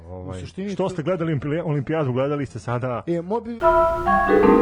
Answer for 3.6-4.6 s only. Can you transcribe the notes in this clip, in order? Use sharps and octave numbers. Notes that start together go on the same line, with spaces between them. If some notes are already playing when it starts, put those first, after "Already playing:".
F4 E5 B5 E6 F6
G3 F5 G5 C#6 G#6
D4 D#4 F#4 G#4 A4 B4
G3 A3 C4 D4 D#4 A#4